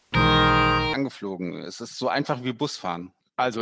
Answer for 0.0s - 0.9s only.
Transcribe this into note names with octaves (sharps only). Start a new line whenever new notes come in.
B1 D#3 E3 G#3 G#4 A#4 C5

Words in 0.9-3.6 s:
angeflogen. Es ist so einfach wie Busfahren. Also